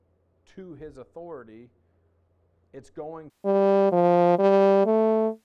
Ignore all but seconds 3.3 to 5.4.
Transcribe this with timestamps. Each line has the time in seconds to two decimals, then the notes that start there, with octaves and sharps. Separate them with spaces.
3.45 G3
3.92 F3
4.39 G3
4.86 A3